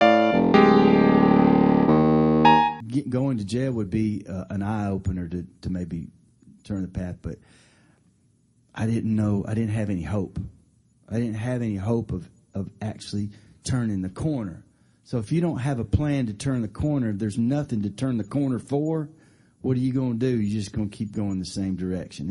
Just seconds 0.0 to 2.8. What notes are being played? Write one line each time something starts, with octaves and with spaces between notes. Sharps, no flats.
A2 D5 F5
F1
D1 G#3 G4
D#2
G#5 A#5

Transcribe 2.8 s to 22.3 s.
going to jail would be uh, an eye opener to, to maybe turn the path, but I didn't know, I didn't have any hope. I didn't have any hope of, of actually turning the corner. So if you don't have a plan to turn the corner, there's nothing to turn the corner for. What are you going to do? You're just going to keep going the same direction.